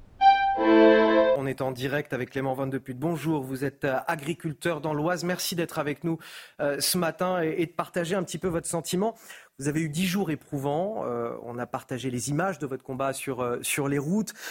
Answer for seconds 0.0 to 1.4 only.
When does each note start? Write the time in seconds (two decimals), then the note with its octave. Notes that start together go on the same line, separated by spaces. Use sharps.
0.21 G5
0.58 A3 E4 A4 C5